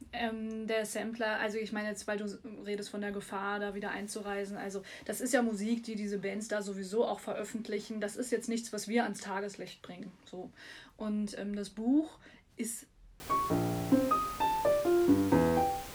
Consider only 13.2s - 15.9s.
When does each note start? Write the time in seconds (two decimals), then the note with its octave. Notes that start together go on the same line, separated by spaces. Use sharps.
13.30 C#6
13.50 A#1
13.92 C4
14.11 D#6
14.40 A5
14.65 D5
14.85 F4
15.08 G2
15.32 E2
15.57 G5